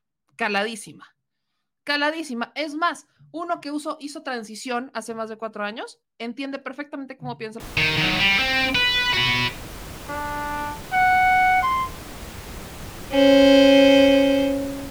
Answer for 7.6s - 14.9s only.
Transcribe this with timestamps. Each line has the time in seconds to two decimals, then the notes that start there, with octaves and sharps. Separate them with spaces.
7.77 D#3
7.97 D#3 F#3
8.20 G3
8.39 C4
8.75 B4
9.13 F#4 B4
10.09 D4
10.93 F#5
11.63 C6
13.12 C#4 C5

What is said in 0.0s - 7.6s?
caladísima caladísima. Es más, uno que hizo transición hace más de cuatro años entiende perfectamente cómo piensa